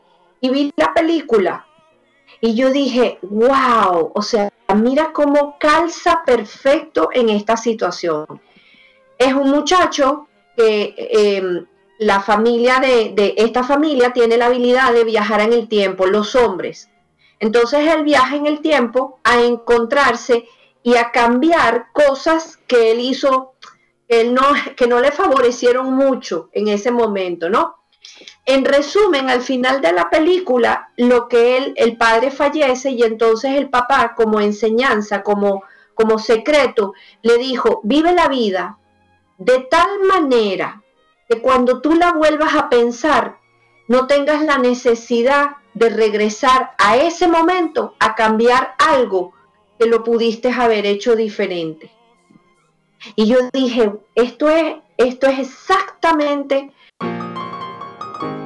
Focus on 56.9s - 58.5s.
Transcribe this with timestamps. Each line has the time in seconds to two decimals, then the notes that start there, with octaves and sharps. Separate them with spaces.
57.01 A#2 F3 A#3 F4 C#6
57.20 D#6
57.36 C6
57.40 C#6
57.53 C#6
57.61 C6
57.81 C#6
58.01 D#6
58.14 D#6
58.20 D#3 G#3 C4 C#6